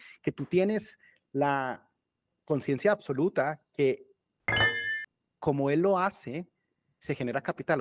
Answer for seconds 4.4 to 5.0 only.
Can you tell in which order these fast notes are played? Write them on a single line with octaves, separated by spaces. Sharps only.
C7 G#6 F#7 A6